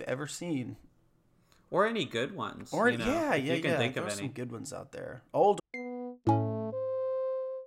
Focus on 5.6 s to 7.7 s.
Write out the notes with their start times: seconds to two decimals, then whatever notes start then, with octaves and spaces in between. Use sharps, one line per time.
5.74 B3 C7
6.27 A2 A3 C#4
6.73 C5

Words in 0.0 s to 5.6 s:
ever seen Or any good ones. Or you know, yeah, yeah, you can yeah. think there of any. some good ones out there, old